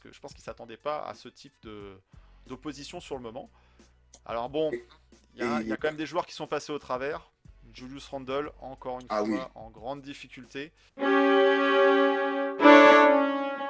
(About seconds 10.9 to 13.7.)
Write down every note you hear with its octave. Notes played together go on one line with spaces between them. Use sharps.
C#4 G4
D4 E4 A4 C#5
C#4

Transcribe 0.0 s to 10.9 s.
que je pense qu'ils s'attendaient pas à ce type d'opposition sur le moment. Alors bon, il y, a- y quand même des joueurs qui sont passés au travers. Julius Randle, encore une Ah fois, oui. en grande difficulté.